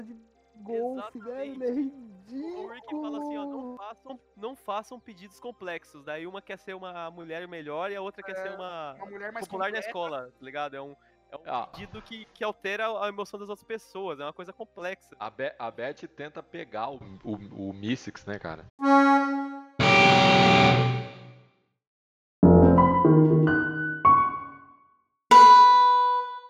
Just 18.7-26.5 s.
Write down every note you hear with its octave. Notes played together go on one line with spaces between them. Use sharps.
C#4
B1 G4
F1
C4
B5
D#3
D#3
F#6
C#6
B4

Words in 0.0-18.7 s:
de golfe, Exatamente. velho. É ridículo. O Rick fala assim, ó, não façam, não façam pedidos complexos. Daí uma quer ser uma mulher melhor e a outra quer ser uma, Uma mulher mais popular na completa. escola, tá ligado? É um, é um Ah. pedido que, que altera a emoção das outras pessoas, é uma coisa complexa. A, Be a Beth tenta pegar o, o, o Mystics, né, cara?